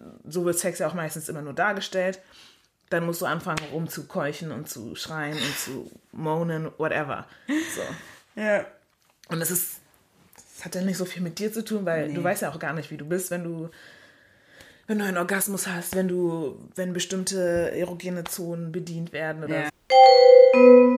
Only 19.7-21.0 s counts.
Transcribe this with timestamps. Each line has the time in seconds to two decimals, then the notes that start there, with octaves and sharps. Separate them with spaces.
19.90 C5 G5
20.03 B4 C5
20.54 B3 B4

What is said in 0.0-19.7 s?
so wird Sex ja auch meistens immer nur dargestellt, dann musst du anfangen rumzukeuchen und zu schreien und zu moanen, whatever. So. Ja. Und es ist, es hat ja nicht so viel mit dir zu tun, weil Nee. du weißt ja auch gar nicht, wie du bist, wenn du, wenn du einen Orgasmus hast, wenn du, wenn bestimmte erogene Zonen bedient werden oder Ja,